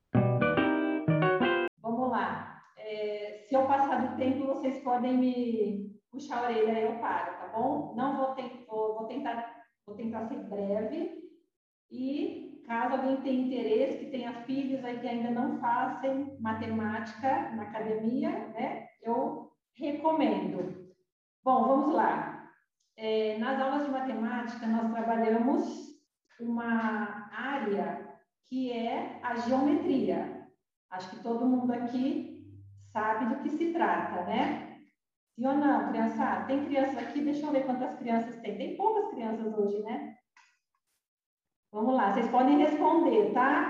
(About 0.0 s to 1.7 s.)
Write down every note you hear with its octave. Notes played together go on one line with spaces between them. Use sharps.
B2 G3
D#2 B4 D5
C4 D#4 E4 G4 A#4 D5
D#3 D5
F#4 C#5
B3 F4 G4 B4 C5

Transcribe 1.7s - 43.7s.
Vamos lá. É, se eu passar do tempo, vocês podem me puxar a orelha e eu paro, tá bom? Não vou, ten- vou, vou tentar, vou tentar ser breve. E caso alguém tenha interesse, que tenha filhos aí que ainda não fazem matemática na academia, né? Eu recomendo. Bom, vamos lá. É, nas aulas de matemática, nós trabalhamos uma área que é a geometria. Acho que todo mundo aqui sabe do que se trata, né? Sim ou não, criançada? Tem crianças aqui? Deixa eu ver quantas crianças tem. Tem poucas crianças hoje, né? Vamos lá, vocês podem responder, tá?